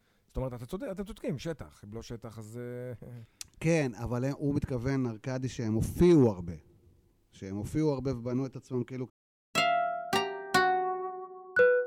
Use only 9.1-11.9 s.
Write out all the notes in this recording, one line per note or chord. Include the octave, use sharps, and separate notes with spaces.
E5 F5
G4 A#5
F#4
B4 F#6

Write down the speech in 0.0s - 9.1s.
זאת אומרת, אתה צודק, אתם צודקים, שטח. אם לא שטח, אז... אה, כן, אבל הם- הוא מתכוון, ארכדי, שהם הופיעו הרבה. שהם הופיעו הרבה ובנו את עצמם כאילו